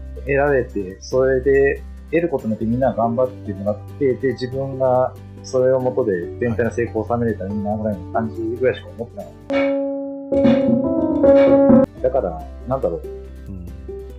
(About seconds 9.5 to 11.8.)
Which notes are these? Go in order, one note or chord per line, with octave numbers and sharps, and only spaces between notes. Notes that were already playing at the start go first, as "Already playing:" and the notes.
Already playing: C#4
C#4
C4
C4
E4
D#4
D4
C#4
C#4
C4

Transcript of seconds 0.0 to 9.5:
得られて、それで得ることによってみんなが頑張ってもらって、で、自分がそれをもとで全体の成功を収めれたらいいなぐらいの感じぐらいしか思ってなかっ